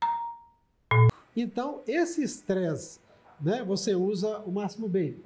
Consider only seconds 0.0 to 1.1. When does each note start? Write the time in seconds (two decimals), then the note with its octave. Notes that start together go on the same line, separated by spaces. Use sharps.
0.02 A#5
0.91 A#2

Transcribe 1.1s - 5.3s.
Então, esse estresse, né, você usa o máximo baby.